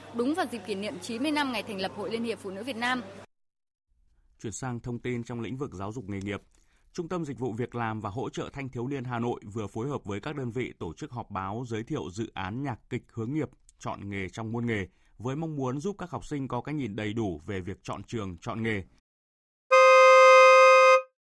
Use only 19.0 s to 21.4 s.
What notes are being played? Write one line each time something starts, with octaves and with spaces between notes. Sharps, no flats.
C5 D#6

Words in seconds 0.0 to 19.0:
đúng vào dịp kỷ niệm 90 năm ngày thành lập Hội Liên hiệp Phụ nữ Việt Nam. Chuyển sang thông tin trong lĩnh vực giáo dục nghề nghiệp. Trung tâm Dịch vụ Việc làm và Hỗ trợ Thanh thiếu niên Hà Nội vừa phối hợp với các đơn vị tổ chức họp báo giới thiệu dự án nhạc kịch hướng nghiệp chọn nghề trong môn nghề với mong muốn giúp các học sinh có cái nhìn đầy đủ về việc chọn trường, chọn nghề,